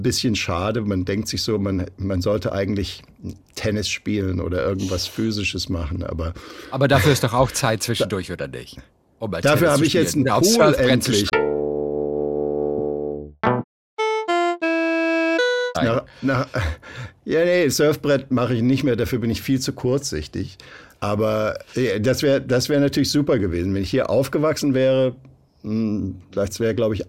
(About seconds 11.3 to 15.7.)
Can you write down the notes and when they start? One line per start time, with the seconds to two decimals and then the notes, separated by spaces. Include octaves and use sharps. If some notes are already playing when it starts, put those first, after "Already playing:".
11.33 D2 A4 A#4 E5
13.44 B2 G3 A3
13.98 A4
14.28 F4
14.62 E4
15.38 B4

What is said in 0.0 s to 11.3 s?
bisschen schade. Man denkt sich so, man, man sollte eigentlich Tennis spielen oder irgendwas Physisches machen. Aber, aber dafür ist doch auch Zeit zwischendurch, oder nicht? Um dafür habe ich jetzt einen Pool endlich.